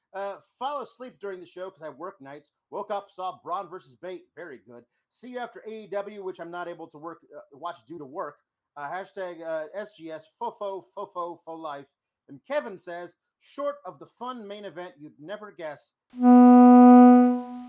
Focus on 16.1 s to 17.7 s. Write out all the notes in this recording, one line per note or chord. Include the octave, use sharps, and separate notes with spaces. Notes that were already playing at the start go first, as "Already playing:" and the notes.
B3